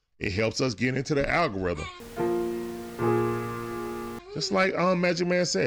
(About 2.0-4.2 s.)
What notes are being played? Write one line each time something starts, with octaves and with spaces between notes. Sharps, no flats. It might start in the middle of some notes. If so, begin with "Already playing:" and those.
Already playing: A#3
F3 A#3 F4
A#2 F3 A#3 G#4